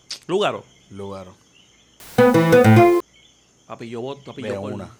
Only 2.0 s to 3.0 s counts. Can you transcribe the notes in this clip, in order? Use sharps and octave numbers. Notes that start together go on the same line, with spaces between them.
B3
E3
B3
A2
F4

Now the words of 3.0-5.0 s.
Papi, yo voto papi, yo por una.